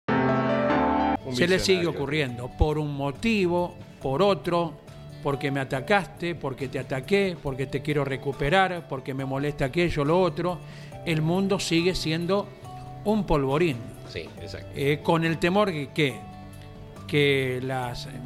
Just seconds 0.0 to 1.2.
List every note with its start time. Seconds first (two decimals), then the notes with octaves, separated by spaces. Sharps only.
0.08 E2 C3 A3 A4
0.29 E5
0.49 D5
0.70 D2 D3 A3 C4 A5
1.00 G5